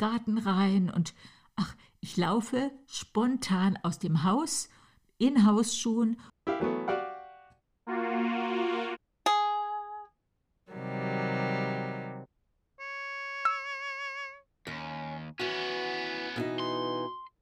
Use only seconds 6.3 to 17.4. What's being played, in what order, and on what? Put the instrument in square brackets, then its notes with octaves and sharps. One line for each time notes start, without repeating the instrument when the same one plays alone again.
[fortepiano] E4 G4 F5
E3 F#3 A3 B3
F#4 G4 D5 F5 F#5
[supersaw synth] A#3 F4 F#4
[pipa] G#4
[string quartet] C3 D#3 F#3 G3
[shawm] C#5
[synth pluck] E6
[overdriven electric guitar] D#2 [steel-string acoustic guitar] C#4
[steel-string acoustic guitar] E3 F#4 [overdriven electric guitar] B3 C#4
[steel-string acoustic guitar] B2 E3 D#4
[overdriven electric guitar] C6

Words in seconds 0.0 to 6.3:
Garten rein und ach, ich laufe spontan aus dem Haus in Hausschuhen